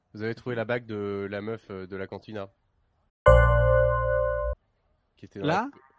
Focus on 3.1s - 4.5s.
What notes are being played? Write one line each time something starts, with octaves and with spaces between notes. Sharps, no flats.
A#1 C5 D5 C6 F#6